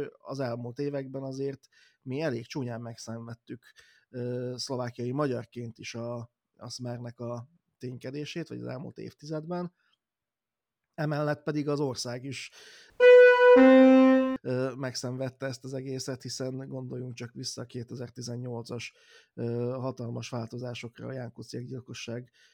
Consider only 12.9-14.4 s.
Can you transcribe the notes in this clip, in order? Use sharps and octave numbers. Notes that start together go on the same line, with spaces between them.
B4
C4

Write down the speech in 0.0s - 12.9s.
az elmúlt években azért mi elég csúnyán megszenvedtük szlovákiai magyarként is a, a Smernek a ténykedését, vagy az elmúlt évtizedben. Emellett pedig az ország is